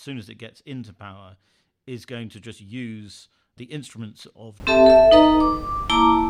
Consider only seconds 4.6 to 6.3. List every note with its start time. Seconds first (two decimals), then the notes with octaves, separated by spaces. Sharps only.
4.67 C4 G4 A4 E5 A5
4.86 A4 E5
5.11 D#4 A4 B4 D#5 A#5
5.40 D6
5.90 A#3 E4 A5 A#5 D6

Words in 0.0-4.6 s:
soon as it gets into power, is going to just use the instruments of